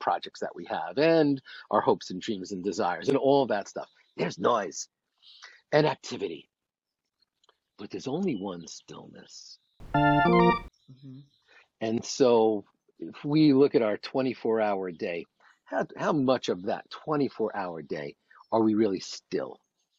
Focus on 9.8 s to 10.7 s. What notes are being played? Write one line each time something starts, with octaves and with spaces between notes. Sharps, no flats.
D3 F5 A5
F3 A#3 C6 D6
A#5 D6